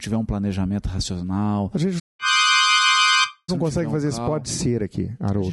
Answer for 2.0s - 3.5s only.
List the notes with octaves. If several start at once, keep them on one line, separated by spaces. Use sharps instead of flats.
C6 D6 D#6 F#6 G6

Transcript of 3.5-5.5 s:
não consegue um fazer isso, pode ser aqui, Haroldo,